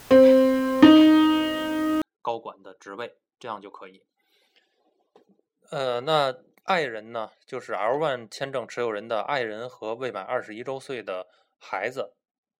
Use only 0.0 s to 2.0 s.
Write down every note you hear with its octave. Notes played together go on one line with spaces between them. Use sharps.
C4
D#4